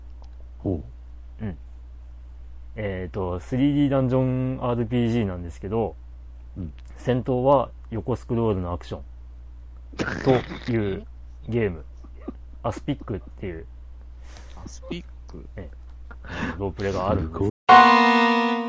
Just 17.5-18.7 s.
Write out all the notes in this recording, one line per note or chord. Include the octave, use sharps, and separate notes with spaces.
A#3 B3 F#5 C6 C#6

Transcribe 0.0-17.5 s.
ほ えっ、と、3D ダンジョン RPG なんですけど、うん戦闘は横スクロールのアクション。というゲーム。アスピックっていうアスピックロープレがあるすんですよ。